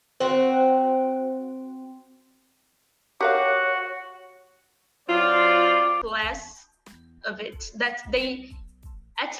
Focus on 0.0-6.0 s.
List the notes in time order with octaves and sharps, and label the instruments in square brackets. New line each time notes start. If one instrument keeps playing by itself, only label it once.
[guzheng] C4 F#4 [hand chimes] C5
[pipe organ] F#4 F#5 [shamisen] G4 A#4 F5 [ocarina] C#5
[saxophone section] F#3 C4 F4 [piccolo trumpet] D5